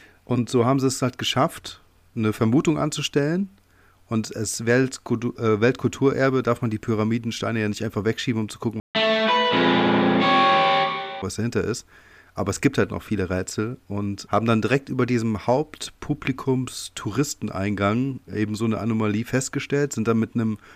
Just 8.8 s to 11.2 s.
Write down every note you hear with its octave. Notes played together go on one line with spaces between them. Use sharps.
A3
B4
F2 G#3
G4 C#5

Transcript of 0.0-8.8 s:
Und so haben sie es halt geschafft, eine Vermutung anzustellen und als äh, Weltkulturerbe darf man die Pyramidensteine ja nicht einfach wegschieben, um zu gucken,